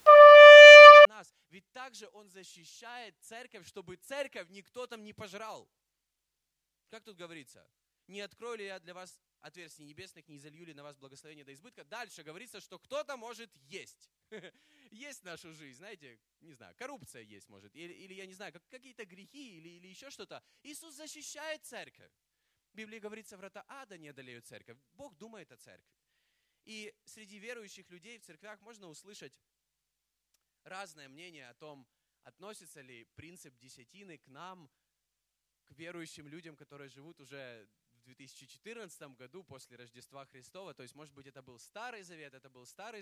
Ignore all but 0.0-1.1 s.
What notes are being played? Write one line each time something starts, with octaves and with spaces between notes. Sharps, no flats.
D5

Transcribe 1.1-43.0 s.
нас. Ведь также Он защищает церковь, чтобы церковь никто там не пожрал. Как тут говорится? Не открою ли я для вас отверстий небесных, не изолью ли на вас благословение до избытка? Дальше говорится, что кто-то может есть. Есть нашу жизнь, знаете, не знаю, коррупция есть может, или, или я не знаю, какие-то грехи, или, или еще что-то. Иисус защищает церковь. В Библии говорится, врата ада не одолеют церковь. Бог думает о церкви. И среди верующих людей в церквях можно услышать разное мнение о том, относится ли принцип десятины к нам, к верующим людям, которые живут уже в 2014 году после Рождества Христова. То есть, может быть, это был Старый Завет, это был Старый